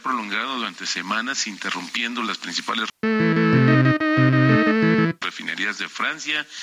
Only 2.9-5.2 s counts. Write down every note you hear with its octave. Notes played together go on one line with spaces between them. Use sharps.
A3
E3
A3
C3
D#4
D#4
D#4
C3
D#4
A3
A3
E3
E3